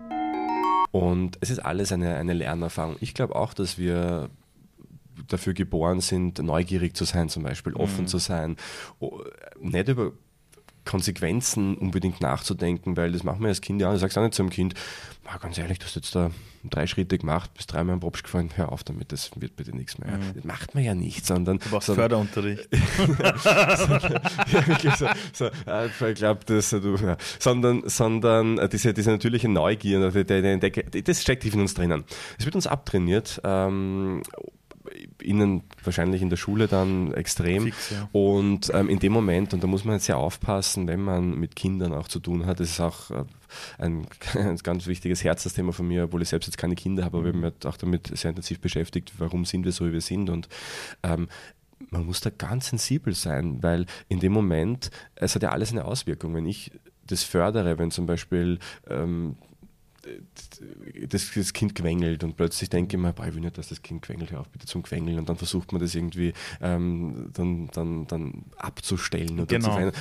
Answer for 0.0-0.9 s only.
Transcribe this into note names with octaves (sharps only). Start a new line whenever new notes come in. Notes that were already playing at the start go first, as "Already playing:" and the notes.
Already playing: A#3
D#4 F#5
F#4 G#5
A#5
F#4
C#6